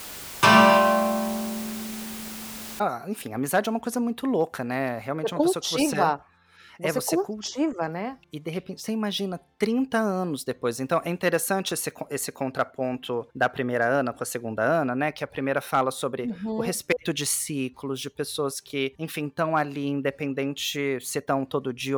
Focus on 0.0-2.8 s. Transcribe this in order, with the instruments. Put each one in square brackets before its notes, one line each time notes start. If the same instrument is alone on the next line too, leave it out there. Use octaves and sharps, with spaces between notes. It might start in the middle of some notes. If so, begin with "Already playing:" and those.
[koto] G3 A3 F4 G4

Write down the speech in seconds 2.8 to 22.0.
É, Enfim, amizade é uma coisa muito louca, né? Realmente é uma pessoa que você. Cultiva. É, Você, você cultiva. cultiva, né? E de repente, você imagina 30 anos depois. Então, é interessante esse, esse contraponto da primeira Ana com a segunda Ana, né? Que a primeira fala sobre Uhum. o respeito de ciclos, de pessoas que, enfim, estão ali, independente se estão todo dia